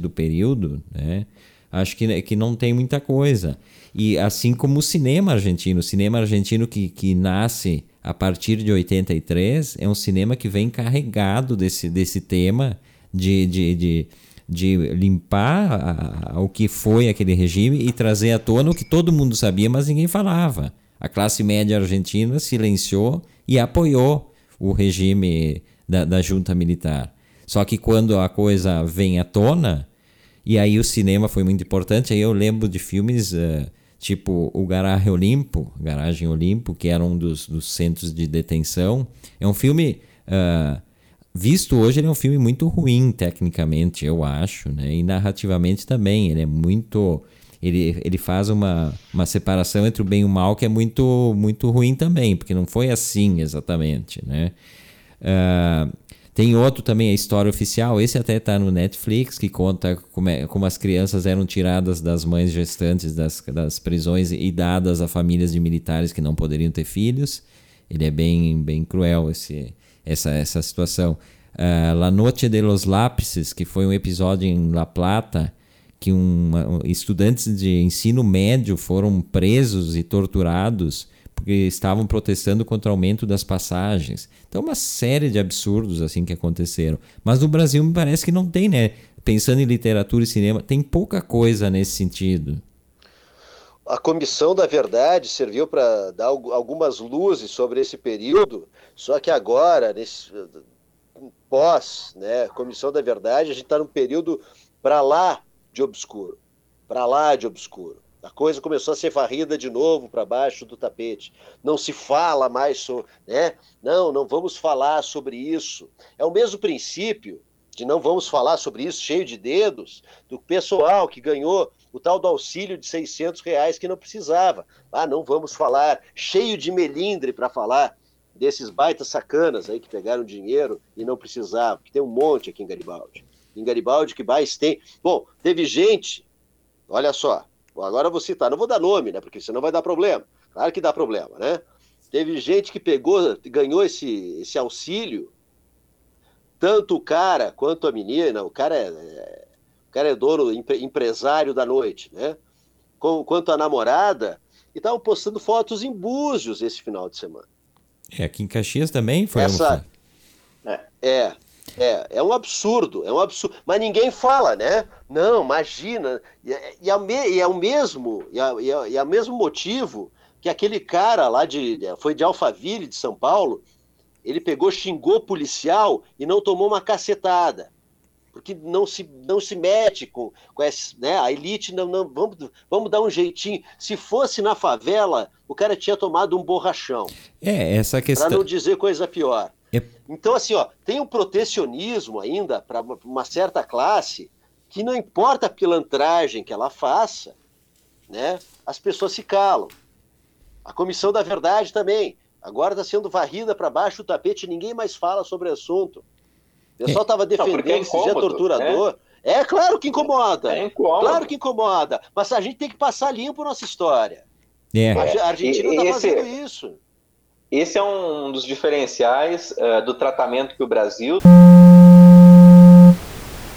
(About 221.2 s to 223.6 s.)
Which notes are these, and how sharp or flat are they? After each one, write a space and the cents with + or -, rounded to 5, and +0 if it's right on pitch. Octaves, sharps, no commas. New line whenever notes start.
F3 +25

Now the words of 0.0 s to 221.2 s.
do período, né? Acho que, que não tem muita coisa. E assim como o cinema argentino, o cinema argentino que, que nasce a partir de 83 é um cinema que vem carregado desse, desse tema de, de, de, de limpar a, a, o que foi aquele regime e trazer à tona o que todo mundo sabia, mas ninguém falava. A classe média argentina silenciou e apoiou o regime da, da junta militar. Só que quando a coisa vem à tona, e aí o cinema foi muito importante, aí eu lembro de filmes. Uh, tipo o Garagem Olimpo, Garagem Olimpo, que era um dos, dos centros de detenção. É um filme, uh, visto hoje, ele é um filme muito ruim tecnicamente, eu acho, né? e narrativamente também. Ele é muito. Ele, ele faz uma, uma separação entre o bem e o mal que é muito, muito ruim também, porque não foi assim exatamente. Né? Uh, tem outro também, a história oficial. Esse até está no Netflix, que conta como, é, como, as crianças eram tiradas das mães gestantes das, das prisões e dadas a famílias de militares que não poderiam ter filhos. Ele é bem, bem cruel esse, essa, essa situação. Uh, La Noche de los Lápices, que foi um episódio em La Plata, que um, estudantes de ensino médio foram presos e torturados porque estavam protestando contra o aumento das passagens. Então, uma série de absurdos assim que aconteceram. Mas no Brasil me parece que não tem, né? Pensando em literatura e cinema, tem pouca coisa nesse sentido. A Comissão da Verdade serviu para dar algumas luzes sobre esse período, só que agora, nesse pós, né, Comissão da Verdade, a gente está num período para lá de obscuro, para lá de obscuro. A coisa começou a ser varrida de novo para baixo do tapete. Não se fala mais sobre, né? Não, não vamos falar sobre isso. É o mesmo princípio de não vamos falar sobre isso cheio de dedos do pessoal que ganhou o tal do auxílio de 600 reais que não precisava. Ah, não vamos falar cheio de melindre para falar desses baitas sacanas aí que pegaram dinheiro e não precisavam, que tem um monte aqui em Garibaldi. Em Garibaldi que mais tem. Bom, teve gente, olha só, Agora eu vou citar, não vou dar nome, né? Porque senão vai dar problema. Claro que dá problema, né? Teve gente que pegou, ganhou esse, esse auxílio, tanto o cara quanto a menina, o cara é, é o cara é dono, empresário da noite, né? Com, quanto a namorada, e estavam postando fotos em Búzios esse final de semana. É, aqui em Caxias também foi. Essa, é, é, é, é um absurdo, é um absurdo. Mas ninguém fala, né? Não, imagina. E, e, é, e é o mesmo, e é, é, e é o mesmo motivo que aquele cara lá de. Foi de Alphaville, de São Paulo, ele pegou, xingou policial e não tomou uma cacetada. Porque não se, não se mete com, com essa, né? A elite não, não vamos, vamos dar um jeitinho. Se fosse na favela, o cara tinha tomado um borrachão. É, essa questão. Para não dizer coisa pior. É... Então, assim, ó, tem um protecionismo ainda para uma certa classe que não importa a pilantragem que ela faça, né, as pessoas se calam. A Comissão da Verdade também. Agora está sendo varrida para baixo do tapete, ninguém mais fala sobre o assunto. O pessoal estava defendendo não, é esse dia torturador. Né? É claro que incomoda. É claro que incomoda. Mas a gente tem que passar limpo nossa história. É. A Argentina está fazendo isso. Esse é um dos diferenciais uh, do tratamento que o Brasil